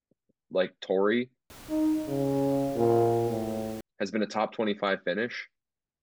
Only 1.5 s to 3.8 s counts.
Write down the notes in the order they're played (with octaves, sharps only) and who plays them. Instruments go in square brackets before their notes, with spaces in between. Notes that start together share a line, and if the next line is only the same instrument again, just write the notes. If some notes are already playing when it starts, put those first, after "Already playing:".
[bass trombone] D#4
C#3
A#2
A2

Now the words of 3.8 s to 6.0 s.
has been a top 25 finish.